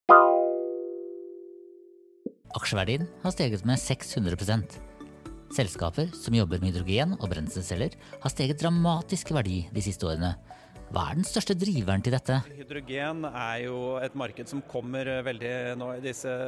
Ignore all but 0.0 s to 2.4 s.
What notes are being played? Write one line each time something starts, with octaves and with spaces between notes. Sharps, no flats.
F4 G4 B4 D#5 F5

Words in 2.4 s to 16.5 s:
Aksjeverdien har steget med 600% Selskaper som jobber med hydrogen og brenselceller, har steget dramatisk verdi de siste årene. Hva er den største driveren til dette? Hydrogen er jo et marked som kommer veldig nå i disse